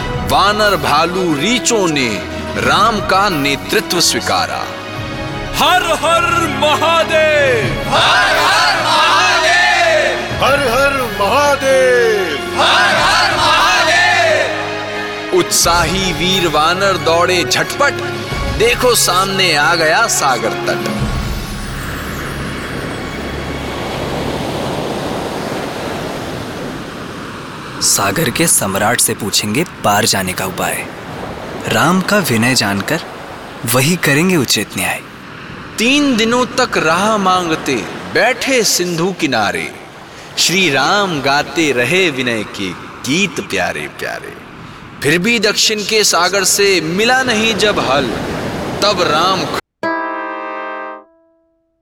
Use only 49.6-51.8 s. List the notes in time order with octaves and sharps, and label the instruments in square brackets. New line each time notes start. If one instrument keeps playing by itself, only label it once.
[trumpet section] A3 D#4 G4 C5 [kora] E4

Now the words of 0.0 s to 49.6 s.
वानर भालू रीचों ने राम का नेतृत्व स्वीकारा। हर हर महादेव। हर हर महादेव। हर हर महादेव। हर हर महादेव। उत्साही वीर वानर दौड़े झटपट देखो सामने आ गया सागर तट। सागर के सम्राट से पूछेंगे पार जाने का उपाय। राम का विनय जानकर वही करेंगे उचित न्याय। तीन दिनों तक राह मांगते बैठे सिंधु किनारे। श्री राम गाते रहे विनय के गीत प्यारे प्यारे। फिर भी दक्षिण के सागर से मिला नहीं जब हल। तब राम